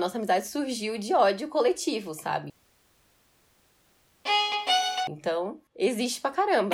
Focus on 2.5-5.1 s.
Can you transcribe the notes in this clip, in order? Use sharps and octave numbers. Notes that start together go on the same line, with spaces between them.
G#4
F#5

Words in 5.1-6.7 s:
Então, existe pra caramba.